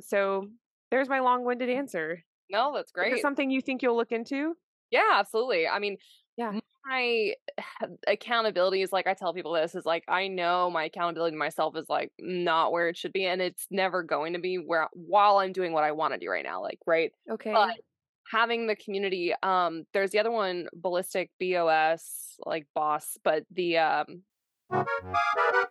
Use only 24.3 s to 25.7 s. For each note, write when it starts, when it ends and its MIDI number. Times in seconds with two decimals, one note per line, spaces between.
24.72 24.81 45
24.72 24.81 49
24.72 24.81 56
24.72 24.81 58
24.72 24.81 66
24.86 24.98 70
24.86 24.98 73
25.00 25.13 42
25.14 25.33 77
25.14 25.33 80
25.14 25.33 86
25.14 25.33 87
25.37 25.50 68
25.37 25.50 70
25.37 25.50 71
25.37 25.50 74
25.37 25.50 76
25.53 25.63 67
25.53 25.63 70
25.53 25.63 71
25.53 25.63 78
25.53 25.63 90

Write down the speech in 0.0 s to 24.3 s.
So there's my long-winded answer. No, that's great. Is something you think you'll look into? Yeah, absolutely. I mean, yeah, my accountability is like I tell people this is like I know my accountability to myself is like not where it should be, and it's never going to be where while I'm doing what I want to do right now. Like, right? Okay. But having the community um there's the other one ballistic bos like boss but the um